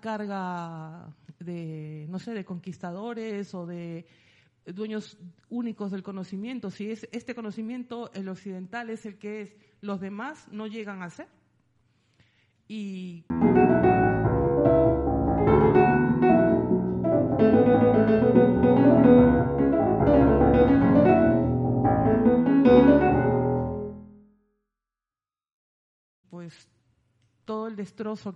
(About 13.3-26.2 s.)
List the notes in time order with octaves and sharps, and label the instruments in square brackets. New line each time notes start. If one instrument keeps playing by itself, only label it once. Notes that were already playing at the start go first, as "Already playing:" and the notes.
Already playing: [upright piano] E2
B1 G#4
F#4
B1
E4
A1 F#4
A1
C#2
C#2
D4
C#2 E4
C#2
A1
A1
G#4
D2 A4
G#4
D2
F#4
E2
E2
F#4
B1 E4
B1
F#3
E1
E4
G#1 D4
G#1
A3
A1 B3
B3
A1
B3
G#3 A3
A3
E1
B3
F#3 B3
E1
B3
E2 C#4
D4
E4
E2 C#4
B3
C#2
C#2
G#3 C#4
E4
A1
F#4
C#2 G#4
D4
C#4
C#2
A3
A1 B3
B3
A1
C#4
F#1 C#4
D4
F#1 F#4
E4
E1
E1
A1
A1
E2 A3
E2 B3
G#3 C#4
D2 B3
C#4
G#3 D4
F#4
E1
G#4
G#3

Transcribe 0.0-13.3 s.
carga de, no sé, de conquistadores o de dueños únicos del conocimiento. Si es este conocimiento, el occidental es el que es, los demás no llegan a ser. Y